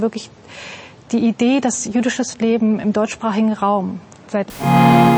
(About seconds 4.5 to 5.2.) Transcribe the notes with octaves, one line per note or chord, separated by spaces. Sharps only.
C#3 F3 A#3 F4 G#4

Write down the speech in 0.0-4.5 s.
wirklich die Idee, dass jüdisches Leben im deutschsprachigen Raum seit